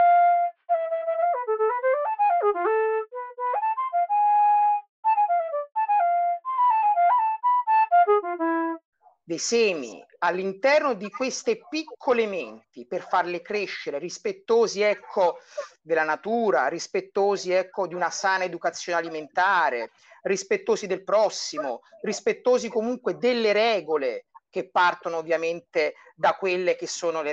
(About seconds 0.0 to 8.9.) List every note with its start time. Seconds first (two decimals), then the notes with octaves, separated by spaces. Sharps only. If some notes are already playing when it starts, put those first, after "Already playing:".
Already playing: F5
0.69 F5
0.74 E5
0.90 E5
1.06 E5
1.18 E5
1.22 F5
1.34 B4
1.47 A4
1.58 A4
1.70 B4
1.82 C5
1.94 D5
2.05 A5
2.18 G#5
2.30 F5
2.41 G#4
2.54 F4
2.66 A4
3.13 B4
3.38 B4
3.54 G#5
3.61 A5
3.77 C6
3.93 F5
4.09 G#5
5.05 A5
5.16 G#5
5.28 F5
5.40 E5
5.52 D5
5.76 A5
5.88 G#5
6.00 F5
6.46 C6
6.58 B5
6.70 A5
6.83 G#5
6.95 F5
7.10 B5
7.19 A5
7.43 B5
7.67 A5
7.91 F5
8.07 G#4
8.22 F4
8.39 E4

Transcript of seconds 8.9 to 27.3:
dei semi all'interno di queste piccole menti per farle crescere, rispettosi ecco, della natura, rispettosi ecco, di una sana educazione alimentare, rispettosi del prossimo, rispettosi comunque delle regole che partono ovviamente da quelle che sono le